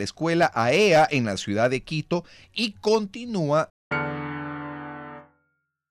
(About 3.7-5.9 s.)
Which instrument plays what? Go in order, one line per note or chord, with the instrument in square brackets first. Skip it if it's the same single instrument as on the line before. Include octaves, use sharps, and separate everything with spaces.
[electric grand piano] E2 D3 D4 F6 C#7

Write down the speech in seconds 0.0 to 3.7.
escuela AEA en la ciudad de Quito y continúa